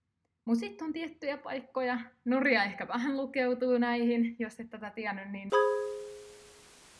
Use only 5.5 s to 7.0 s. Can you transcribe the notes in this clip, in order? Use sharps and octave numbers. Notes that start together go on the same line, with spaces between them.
G#4 C5 B5 D#6 G#6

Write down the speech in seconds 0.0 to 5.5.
Mutta sitten on tiettyjä paikkoja, Norja ehkä vähän lukeutuu näihin, jos et tätä tiennyt, niin